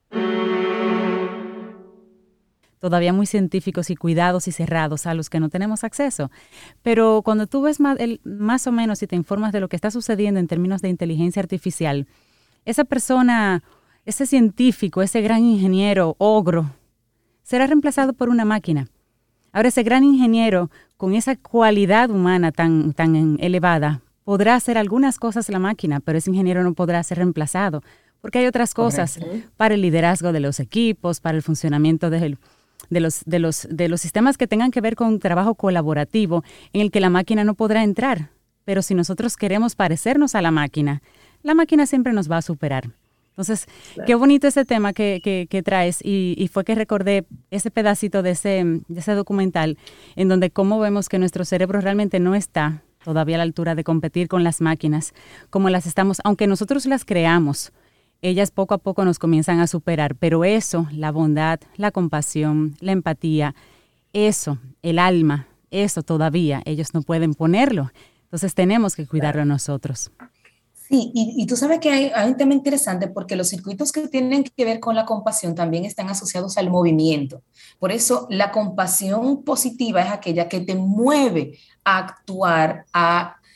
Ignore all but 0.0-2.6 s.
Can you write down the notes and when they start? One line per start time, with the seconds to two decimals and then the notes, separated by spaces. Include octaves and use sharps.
0.14 F#3 G3 A3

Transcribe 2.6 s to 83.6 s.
todavía muy científicos y cuidados y cerrados a los que no tenemos acceso. Pero cuando tú ves más, más o menos y te informas de lo que está sucediendo en términos de inteligencia artificial, esa persona, ese científico, ese gran ingeniero, ogro, será reemplazado por una máquina. Ahora ese gran ingeniero con esa cualidad humana tan, tan elevada podrá hacer algunas cosas la máquina, pero ese ingeniero no podrá ser reemplazado porque hay otras cosas para el liderazgo de los equipos, para el funcionamiento de, los, de, los, de los sistemas que tengan que ver con trabajo colaborativo en el que la máquina no podrá entrar. Pero si nosotros queremos parecernos a la máquina, la máquina siempre nos va a superar. Entonces, qué bonito ese tema que, que, traes y, fue que recordé ese pedacito de ese, de ese documental en donde cómo vemos que nuestro cerebro realmente no está todavía a la altura de competir con las máquinas como las estamos, aunque nosotros las creamos, ellas poco a poco nos comienzan a superar, pero eso, la bondad, la compasión, la empatía, eso, el alma, eso todavía ellos no pueden ponerlo. Entonces tenemos que cuidarlo nosotros. Sí, y, tú sabes que hay, hay, un tema interesante porque los circuitos que tienen que ver con la compasión también están asociados al movimiento. Por eso la compasión positiva es aquella que te mueve a actuar, a